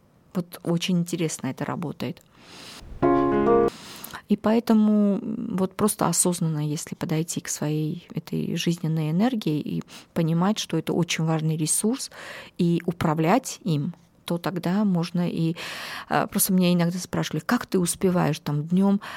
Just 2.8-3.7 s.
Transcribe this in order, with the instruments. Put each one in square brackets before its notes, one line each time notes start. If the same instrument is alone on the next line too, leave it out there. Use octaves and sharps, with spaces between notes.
[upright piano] C#3 C#4 [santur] F4
[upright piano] G#3
[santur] A#3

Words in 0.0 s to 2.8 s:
Вот очень интересно это работает.